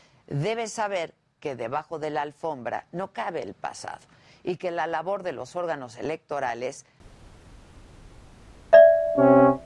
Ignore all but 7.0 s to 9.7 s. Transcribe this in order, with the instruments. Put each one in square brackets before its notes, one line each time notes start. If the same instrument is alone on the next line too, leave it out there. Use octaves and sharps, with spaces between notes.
[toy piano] D5 E5
[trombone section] C3 C#4